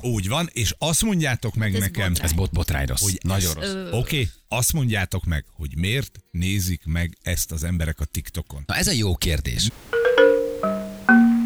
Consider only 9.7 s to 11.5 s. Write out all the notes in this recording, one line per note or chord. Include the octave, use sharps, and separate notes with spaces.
A#4
B4
D4 A#4 C5
G3
A#3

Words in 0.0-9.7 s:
Úgy van, és azt mondjátok meg Ez nekem, botrány. Ez bot botrány rossz. hogy nagyon ez- rossz. Oké, okay, azt mondjátok meg, hogy miért nézik meg ezt az emberek a TikTokon. Na ez a jó kérdés.